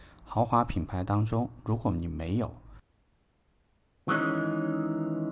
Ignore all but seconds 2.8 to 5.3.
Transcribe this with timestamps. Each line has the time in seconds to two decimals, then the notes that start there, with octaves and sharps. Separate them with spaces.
4.08 D#3 E3 G#3 C#4 D#4